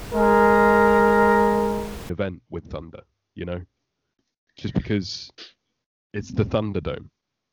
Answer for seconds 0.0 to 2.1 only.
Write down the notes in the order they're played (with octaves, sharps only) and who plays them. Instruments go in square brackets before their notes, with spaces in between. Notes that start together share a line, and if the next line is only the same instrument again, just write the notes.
[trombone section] G#3 A#4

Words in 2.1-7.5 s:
event with Thunder, you know? Just because it's the Thunderdome.